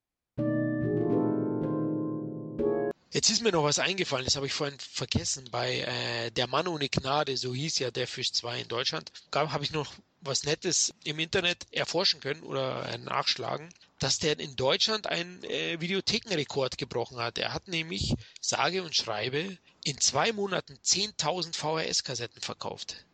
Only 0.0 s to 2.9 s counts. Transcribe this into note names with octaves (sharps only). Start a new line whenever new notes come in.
B2 D#3 A3 A#3 D#4 D5
A#2 E3 F#4 G#4
F4 A4
A3 C4 D#4 G4 A4 B4
D#3 C5
A#3 E4 F4 G#4 A4 C#5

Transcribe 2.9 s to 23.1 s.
Jetzt ist mir noch was eingefallen, das habe ich vorhin vergessen. Bei äh, Der Mann ohne Gnade, so hieß ja der Fisch 2 in Deutschland, habe ich noch was Nettes im Internet erforschen können oder nachschlagen, dass der in Deutschland einen äh, Videothekenrekord gebrochen hat. Er hat nämlich, sage und schreibe, in zwei Monaten 10.000 VHS-Kassetten verkauft.